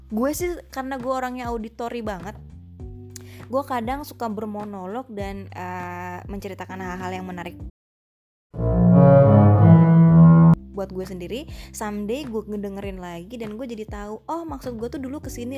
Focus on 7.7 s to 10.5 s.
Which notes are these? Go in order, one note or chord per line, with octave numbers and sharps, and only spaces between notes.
A#1
C#3
G#2
E3
E2